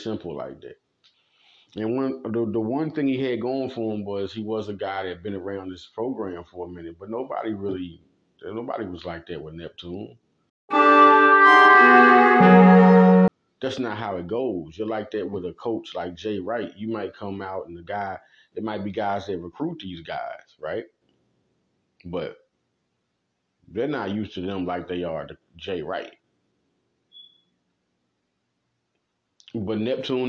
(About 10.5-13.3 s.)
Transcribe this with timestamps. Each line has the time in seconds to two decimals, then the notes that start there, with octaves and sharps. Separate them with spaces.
10.72 D4 G4 A4 A5 D6
11.46 D#4 G#4 F#5 C6
11.77 B3 F#4
12.40 F#3 A#4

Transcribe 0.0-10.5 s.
simple like that. And one the, the one thing he had going for him was he was a guy that had been around this program for a minute, but nobody really nobody was like that with Neptune.